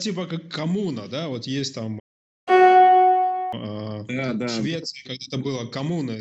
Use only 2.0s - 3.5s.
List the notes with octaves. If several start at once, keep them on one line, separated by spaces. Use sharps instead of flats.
F#4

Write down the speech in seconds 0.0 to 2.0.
типа как коммуна, да? Вот есть там